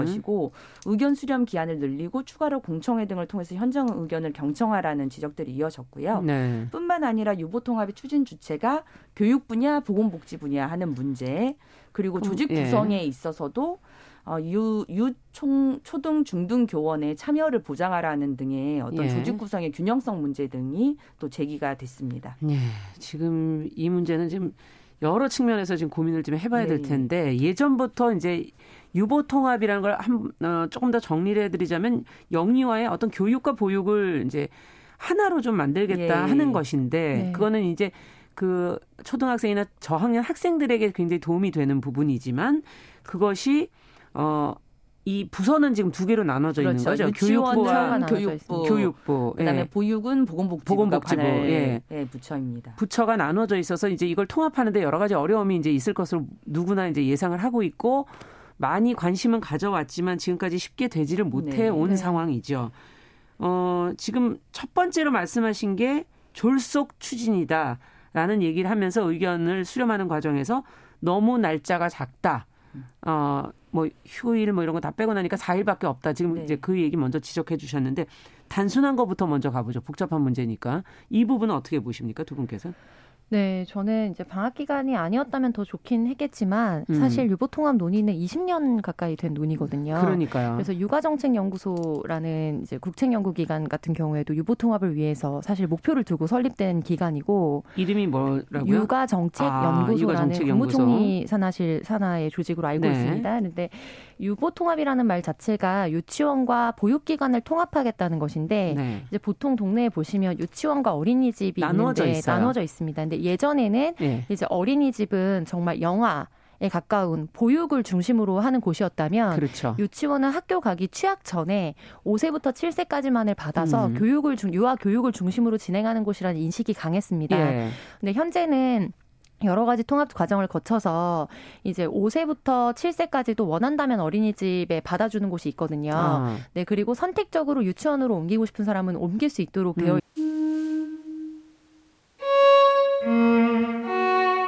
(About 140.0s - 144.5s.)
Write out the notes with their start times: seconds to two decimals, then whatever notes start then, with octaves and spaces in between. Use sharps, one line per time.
140.17 D#4
142.23 C#5
143.05 A#3
143.86 F#4